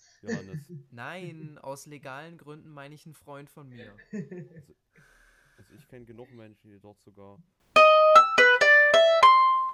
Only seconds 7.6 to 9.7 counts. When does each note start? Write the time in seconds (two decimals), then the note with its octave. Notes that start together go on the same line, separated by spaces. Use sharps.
7.76 D#5
8.15 E6
8.38 B4
8.61 D5
8.94 E5
9.23 C6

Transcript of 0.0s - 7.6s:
Johannes. nein, aus legalen Gründen meine ich einen Freund von mir. Also ich kenne genug Menschen, die dort sogar